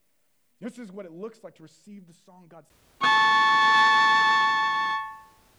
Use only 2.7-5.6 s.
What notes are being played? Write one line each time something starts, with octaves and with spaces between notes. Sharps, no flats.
A5 C#6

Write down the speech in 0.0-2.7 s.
This is what it looks like to receive the song God's